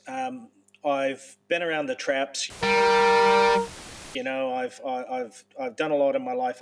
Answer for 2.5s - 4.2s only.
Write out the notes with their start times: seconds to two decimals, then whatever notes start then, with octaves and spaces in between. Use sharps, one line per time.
2.63 G3 A#4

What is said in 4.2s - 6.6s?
You know, I've I've I've done a lot in my life.